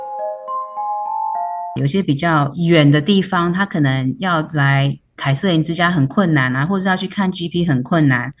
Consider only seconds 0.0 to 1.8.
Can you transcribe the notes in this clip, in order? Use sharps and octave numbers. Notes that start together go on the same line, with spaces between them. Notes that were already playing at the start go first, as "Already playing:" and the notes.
Already playing: C5 G#5
D#5
C6
G#5
A5
F5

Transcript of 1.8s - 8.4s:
有些比较远的地方，他可能要来凯瑟琳之家很困难啊，或者是要去看 GP 很困难。